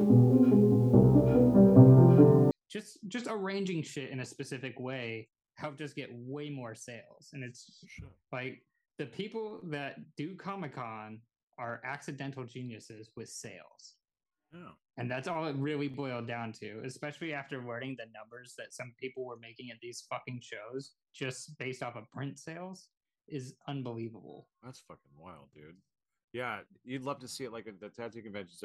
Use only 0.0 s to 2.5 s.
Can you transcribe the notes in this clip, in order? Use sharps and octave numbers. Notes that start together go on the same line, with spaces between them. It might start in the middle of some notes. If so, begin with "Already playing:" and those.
Already playing: G#3 D4 G4
B2
C4
G#3
B2
C2
D4
B3
G3
C3
F3
D3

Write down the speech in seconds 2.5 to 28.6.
just just arranging shit in a specific way helped us get way more sales, and it's Shit. like the people that do Comic Con are accidental geniuses with sales. Yeah. And that's all it really boiled down to, especially after learning the numbers that some people were making at these fucking shows just based off of print sales is unbelievable. That's fucking wild, dude. Yeah, you'd love to see it like at the tattoo conventions.